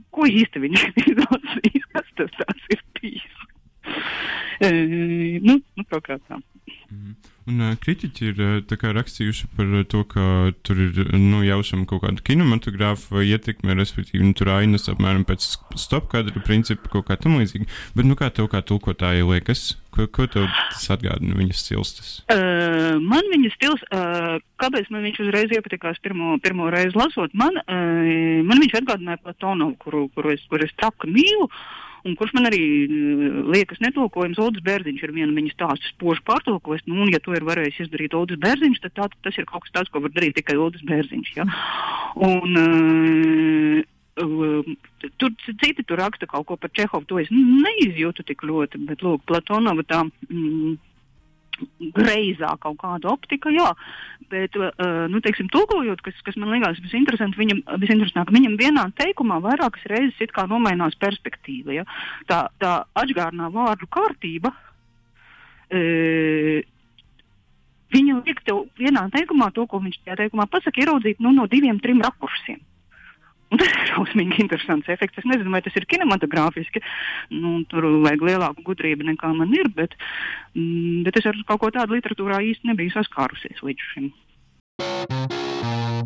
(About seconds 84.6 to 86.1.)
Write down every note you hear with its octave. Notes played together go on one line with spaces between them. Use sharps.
F4 C#5
C3
F4 G#4
A#2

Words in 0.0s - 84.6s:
ko īsti viņš ir lasījis, kas tas ir bijis. E, nu, nu, kaut kā tā. Un uh, kritiķi ir uh, kā rakstījuši par uh, to, ka tur ir nu, jaušama kaut kāda kinematogrāfa ietekme, respektīvi, nu, tur ainas apmēram pēc stopkadra principa kaut kā tam līdzīga. Bet, nu, kā tev kā tulkotājai liekas, ko, ko tev tas atgādina viņas stils? Tas? Uh, man viņa stils, uh, kāpēc man viņš uzreiz iepatikās pirmo, pirmo reizi lasot, man, uh, man viņš atgādināja Platonovu, kuru, kuru es, kuru es trapka mīlu. Un kurš man arī uh, liekas netulkojams, Odas Bērziņš ir viena viņa stāstu spoži pārtulkojis. Nu, un, ja to ir varējis izdarīt Odas Bērziņš, tad tā, tas ir kaut kas tāds, ko var darīt tikai Odas Bērziņš. Ja? Un, uh, tur citi tur raksta kaut ko par Čehovu, to es neizjūtu tik ļoti, bet, lūk, Platonova tā. Mm, greizā kaut kāda optika, jā, bet, uh, nu, teiksim, tulkojot, kas, kas man liekas visinteresantākais, viņam, visinteresantākāk, viņam vienā teikumā vairākas reizes it kā nomainās perspektīva, ja? tā, tā atgādnā vārdu kārtība, uh, viņa liek tev vienā teikumā to, ko viņš tajā teikumā pasaka, ieraudzīt, nu, no diviem, trim rakursiem. Un tas ir šausmīgi interesants efekts. Es nezinu, vai tas ir kinematogrāfiski. Nu, tur vajag lielāku gudrību nekā man ir, bet, mm, bet es ar kaut ko tādu literatūrā īsti nebiju saskārusies līdz šim.